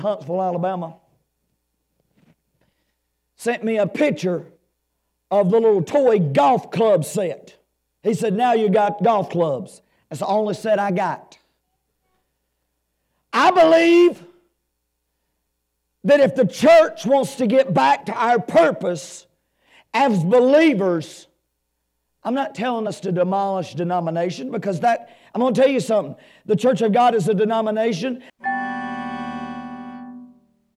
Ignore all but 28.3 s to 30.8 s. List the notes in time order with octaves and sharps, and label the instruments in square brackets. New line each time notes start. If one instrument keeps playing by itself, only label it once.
[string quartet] D#2 G3 F#4 [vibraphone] B3 [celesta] G5 A6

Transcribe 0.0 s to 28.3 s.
Huntsville, Alabama sent me a picture of the little toy golf club set. He said, Now you got golf clubs. That's the only set I got. I believe that if the church wants to get back to our purpose as believers, I'm not telling us to demolish denomination because that, I'm going to tell you something. The Church of God is a denomination.